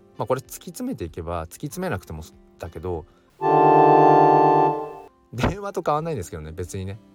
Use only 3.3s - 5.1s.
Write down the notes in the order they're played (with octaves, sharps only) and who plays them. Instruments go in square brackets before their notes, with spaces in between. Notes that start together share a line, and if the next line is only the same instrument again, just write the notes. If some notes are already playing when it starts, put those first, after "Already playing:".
[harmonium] D3 D#3 F4 G4 A5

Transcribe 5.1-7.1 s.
電話と変わんないんですけどね別にね。